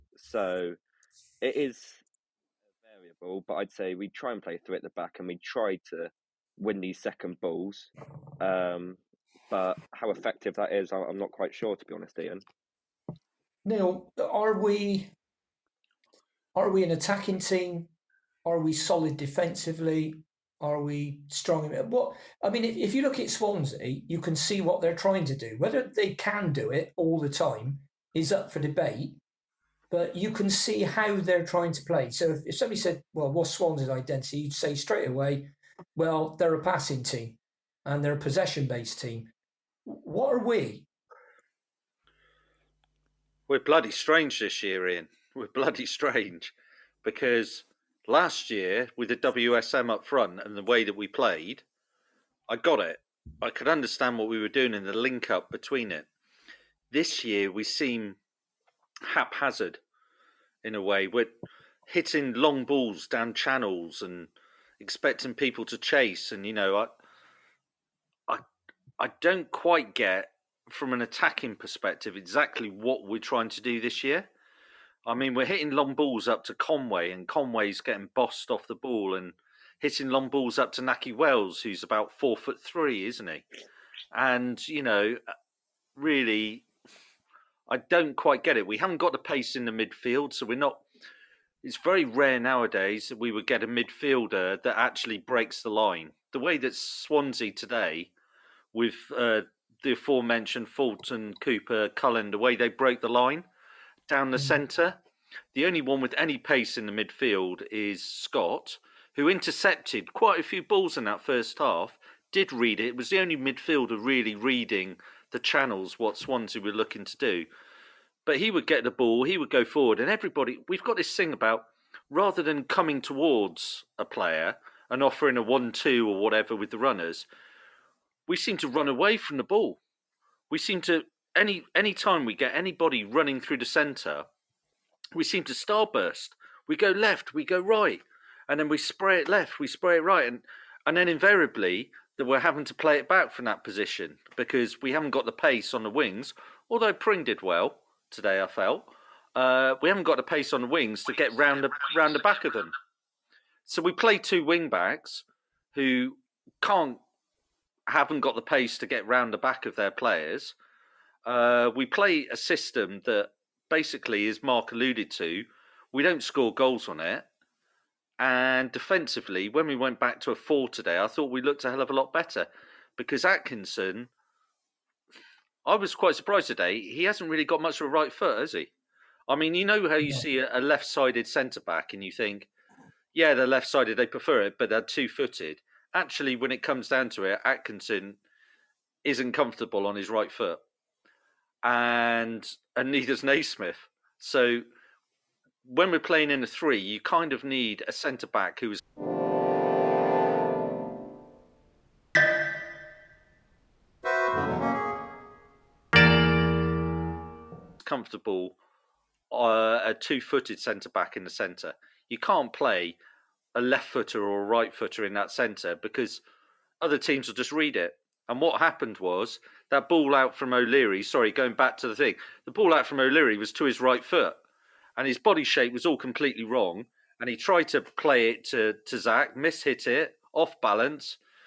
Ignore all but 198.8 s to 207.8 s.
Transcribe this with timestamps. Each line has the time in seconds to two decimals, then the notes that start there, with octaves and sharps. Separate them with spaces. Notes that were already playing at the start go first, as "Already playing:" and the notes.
198.99 C3 D#3 F3 A3 B3 D4
202.15 D#5 G6 A6 B6
204.04 F#4 B4 C5 E5
204.33 F#2 A2 D3
204.46 E2 B2 F#3
204.60 A#3 C#4
204.74 G#4
205.93 E2 A#3 A#4 D5 E7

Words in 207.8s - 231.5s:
comfortable, uh, a two footed centre back in the centre. You can't play a left footer or a right footer in that centre because other teams will just read it. And what happened was that ball out from O'Leary, sorry, going back to the thing, the ball out from O'Leary was to his right foot and his body shape was all completely wrong. And he tried to play it to, to Zak, mishit it, off balance,